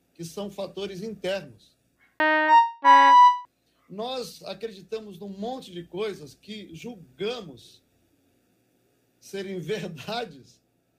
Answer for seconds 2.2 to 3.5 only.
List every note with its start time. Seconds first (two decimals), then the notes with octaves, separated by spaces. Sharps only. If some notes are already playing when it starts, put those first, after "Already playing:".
Already playing: D#4
2.47 A#5
2.84 C#4 B5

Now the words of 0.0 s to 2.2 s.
que são fatores internos.